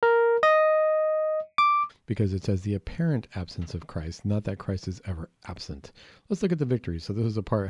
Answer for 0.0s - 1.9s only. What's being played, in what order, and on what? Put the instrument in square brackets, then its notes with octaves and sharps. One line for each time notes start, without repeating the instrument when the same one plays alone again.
[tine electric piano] A#4
D#5
D6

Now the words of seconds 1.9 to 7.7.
because it says the apparent absence of Christ, not that Christ is ever absent. Let's look at the victory. So this is the part.